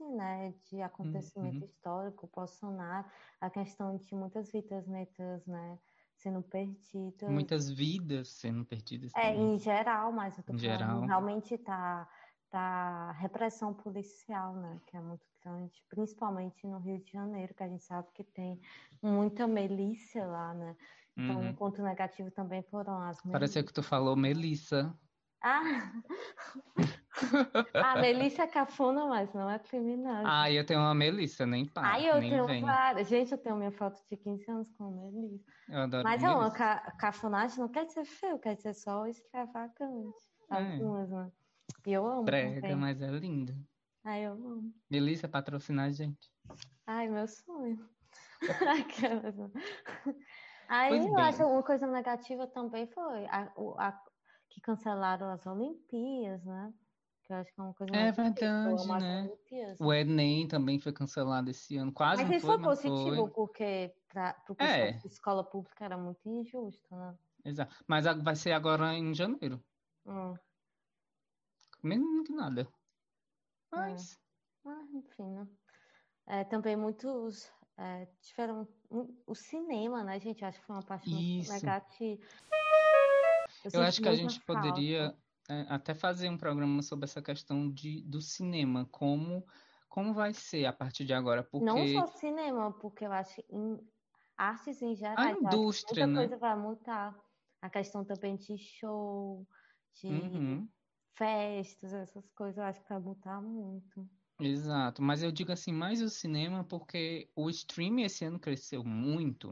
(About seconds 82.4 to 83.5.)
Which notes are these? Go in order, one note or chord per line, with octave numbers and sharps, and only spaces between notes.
D#5
D#5
C#5
C#5
E5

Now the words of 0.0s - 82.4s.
né, de acontecimento Uhum. histórico, Bolsonaro, a questão de muitas vidas netas, né, sendo perdidas. Muitas vidas sendo perdidas É, também. em geral, mas eu tô Em falando geral. realmente tá, tá repressão policial, né, que é muito grande, principalmente no Rio de Janeiro, que a gente sabe que tem muita milícia lá, né? Então, um Uhum. ponto negativo também foram as Pareceu que tu falou Melissa. Ah! A Melissa é cafona, mas não é criminosa. Ah, eu tenho uma Melissa, nem pá, Ai, eu nem tenho vem. várias. Gente, eu tenho minha foto de 15 anos com a Melissa. Eu adoro Mas é uma Melissa. ca cafonagem, não quer dizer feio, quer dizer só extravagante. É. Algumas, né? Eu amo Brega, também. mas é linda. Ai, eu amo. Melissa patrocinar a gente. Ai, meu sonho. Aquelas? Aí Pois eu bem. acho uma coisa negativa também foi a, a- que cancelaram as Olimpíadas, né? Que eu acho que é uma coisa É verdade, né? Olimpíadas. O Enem também foi cancelado esse ano. Quase Mas não isso foi, positivo, foi. porque para o pessoal É. escola pública era muito injusto, né? Exato. Mas vai ser agora em janeiro. Hum. Menos que nada. Mas. Ah, enfim, né? É, também muitos é, tiveram um- o cinema, né, gente? Acho que foi uma parte muito Isso. negativa.